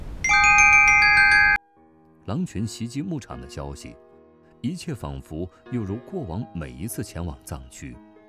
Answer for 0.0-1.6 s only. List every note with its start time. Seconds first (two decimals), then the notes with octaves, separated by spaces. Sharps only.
0.24 C7
0.29 G#5 D#6 G6 D7
0.44 D#7
0.58 D7
0.73 D7
0.88 C7
1.02 G#6
1.17 G6
1.32 G#6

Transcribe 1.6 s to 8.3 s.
狼群袭击牧场的消息，一切仿佛又如过往每一次前往藏区，